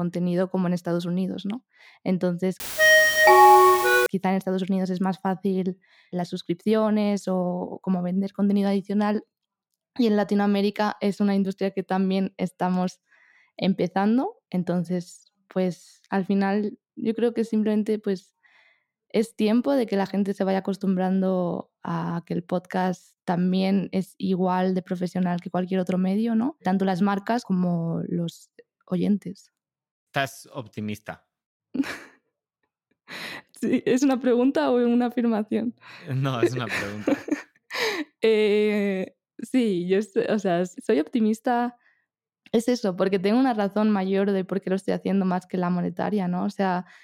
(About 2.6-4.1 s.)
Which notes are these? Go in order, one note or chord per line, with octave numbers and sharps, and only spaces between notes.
D#5
F#4 G#5
B4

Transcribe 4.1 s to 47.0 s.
quizá en Estados Unidos es más fácil las suscripciones o como vender contenido adicional. Y en Latinoamérica es una industria que también estamos empezando. Entonces, pues al final yo creo que simplemente pues es tiempo de que la gente se vaya acostumbrando a que el podcast también es igual de profesional que cualquier otro medio, ¿no? Tanto las marcas como los oyentes. ¿Estás optimista? sí, ¿Es una pregunta o una afirmación? No, es una pregunta. Eh, Sí, yo o sea, soy optimista. Es eso, porque tengo una razón mayor de por qué lo estoy haciendo más que la monetaria, ¿no? O sea,